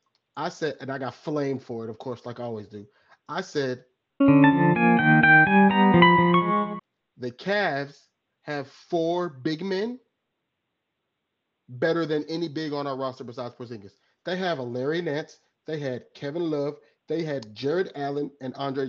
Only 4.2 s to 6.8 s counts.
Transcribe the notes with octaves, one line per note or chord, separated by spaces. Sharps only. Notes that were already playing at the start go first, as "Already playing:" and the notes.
Already playing: C#4
D3
A5
F3
A#3 G#5
D#3 G5
D#3 G5
G3 G#5
B3 A#5
F3
B5
F3
C#6
G#3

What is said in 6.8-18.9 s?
the Cavs have four big men better than any big on our roster besides Porzingis. They have a Larry Nance, they had Kevin Love, they had Jarrett Allen and Andre